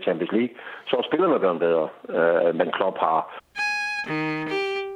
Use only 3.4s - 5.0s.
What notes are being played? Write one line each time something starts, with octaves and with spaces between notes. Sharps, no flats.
G#5
D#3
G4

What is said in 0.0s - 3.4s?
Champions League, så er spillerne blevet bedre. Øh, men Klopp har